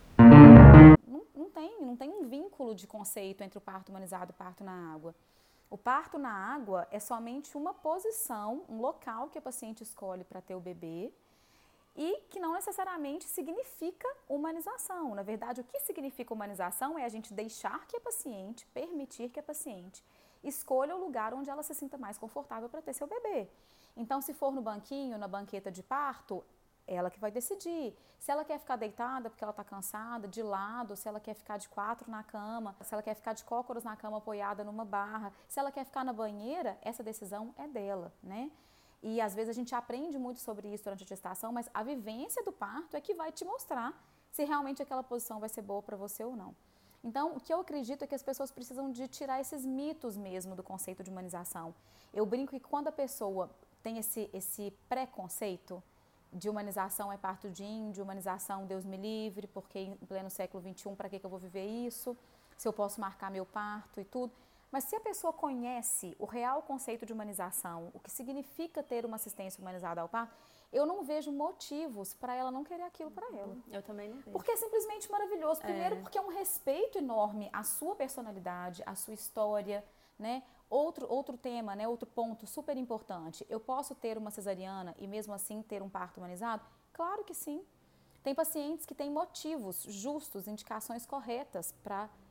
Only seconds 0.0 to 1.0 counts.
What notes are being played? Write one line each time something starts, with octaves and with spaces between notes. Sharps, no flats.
A#2
D3
A#2
C#2
D#3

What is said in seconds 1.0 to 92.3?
Não, não tem, não tem um vínculo de conceito entre o parto humanizado e o parto na água. O parto na água é somente uma posição, um local que a paciente escolhe para ter o bebê e que não necessariamente significa humanização. Na verdade, o que significa humanização é a gente deixar que a paciente, permitir que a paciente escolha o lugar onde ela se sinta mais confortável para ter seu bebê. Então, se for no banquinho, na banqueta de parto, ela que vai decidir. Se ela quer ficar deitada porque ela está cansada, de lado, se ela quer ficar de quatro na cama, se ela quer ficar de cócoras na cama apoiada numa barra, se ela quer ficar na banheira, essa decisão é dela, né? E às vezes a gente aprende muito sobre isso durante a gestação, mas a vivência do parto é que vai te mostrar se realmente aquela posição vai ser boa para você ou não. Então, o que eu acredito é que as pessoas precisam de tirar esses mitos mesmo do conceito de humanização. Eu brinco que quando a pessoa tem esse, esse preconceito de humanização é parto de índio, humanização Deus me livre, porque em pleno século XXI, para que, que eu vou viver isso? Se eu posso marcar meu parto e tudo. Mas se a pessoa conhece o real conceito de humanização, o que significa ter uma assistência humanizada ao parto, eu não vejo motivos para ela não querer aquilo para ela. Eu também não vejo. Porque é simplesmente maravilhoso. Primeiro, é. porque é um respeito enorme à sua personalidade, à sua história, né? Outro, outro tema, né? outro ponto super importante. Eu posso ter uma cesariana e mesmo assim ter um parto humanizado? Claro que sim. Tem pacientes que têm motivos justos, indicações corretas para